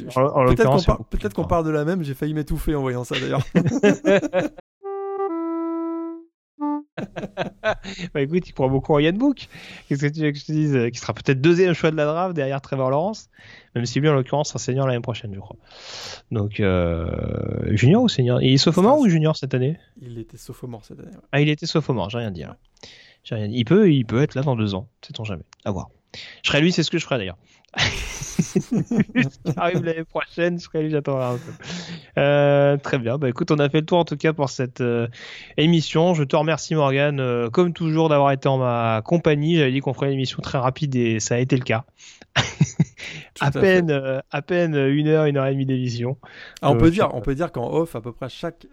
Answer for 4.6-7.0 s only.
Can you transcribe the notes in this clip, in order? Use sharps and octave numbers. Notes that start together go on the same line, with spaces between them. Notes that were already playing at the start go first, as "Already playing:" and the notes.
G4
G4
E4
D4